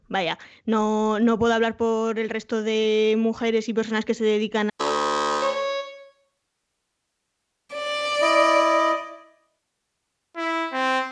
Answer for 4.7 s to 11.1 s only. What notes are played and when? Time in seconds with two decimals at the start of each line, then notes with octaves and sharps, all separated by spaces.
4.80 D2
5.42 C#5
7.73 D5
8.22 E4 D#5
10.37 E4
10.72 C4